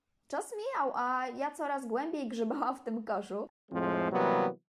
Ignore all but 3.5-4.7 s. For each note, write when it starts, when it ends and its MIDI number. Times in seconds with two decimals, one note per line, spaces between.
3.72 4.11 41
3.72 4.11 45
3.72 4.11 53
3.72 4.11 56
3.72 4.11 60
4.12 4.48 48
4.12 4.48 52
4.12 4.48 54
4.12 4.48 55
4.12 4.48 58
4.12 4.48 59